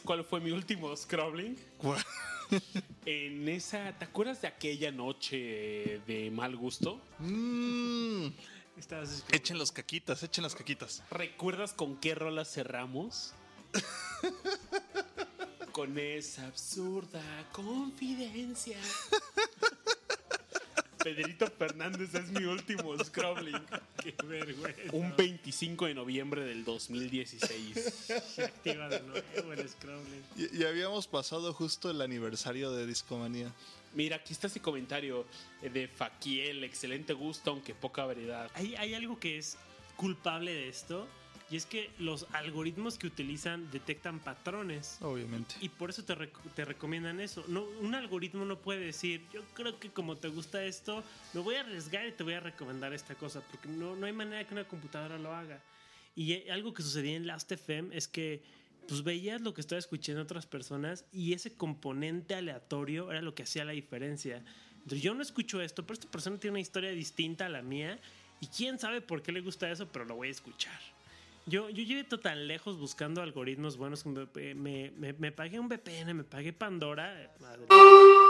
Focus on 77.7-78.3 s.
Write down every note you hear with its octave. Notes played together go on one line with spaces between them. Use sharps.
G4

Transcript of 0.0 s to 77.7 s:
cuál fue mi último scrolling? En esa. ¿Te acuerdas de aquella noche de mal gusto? Mm, Estabas escuchando. echen los caquitas, echen las caquitas. ¿Recuerdas con qué rola cerramos? con esa absurda confidencia. Pedrito Fernández es mi último scrolling. Qué vergüenza. Un 25 de noviembre del 2016. Se activa de nuevo el scrolling. Y, y habíamos pasado justo el aniversario de Discomanía. Mira, aquí está ese comentario de Faquiel. Excelente gusto, aunque poca variedad. Hay, hay algo que es culpable de esto y es que los algoritmos que utilizan detectan patrones. Obviamente. Y por eso te, rec- te recomiendan eso. No, un algoritmo no puede decir, yo creo que como te gusta esto, me voy a arriesgar y te voy a recomendar esta cosa, porque no, no hay manera que una computadora lo haga. Y eh, algo que sucedía en Last.fm es que pues veías lo que estaba escuchando otras personas y ese componente aleatorio era lo que hacía la diferencia. Entonces yo no escucho esto, pero esta persona tiene una historia distinta a la mía y quién sabe por qué le gusta eso, pero lo voy a escuchar. Yo, yo llegué tan lejos buscando algoritmos buenos me, me- me- me pagué un VPN, me pagué Pandora el